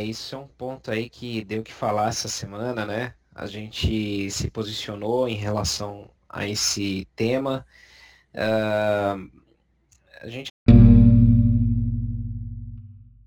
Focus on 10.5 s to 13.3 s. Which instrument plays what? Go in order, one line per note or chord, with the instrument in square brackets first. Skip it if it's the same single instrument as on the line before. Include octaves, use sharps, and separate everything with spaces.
[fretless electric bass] G1 A#2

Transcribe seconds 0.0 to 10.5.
isso é um ponto aí que deu que falar essa semana, né? A gente se posicionou em relação a esse tema. Uh, a gente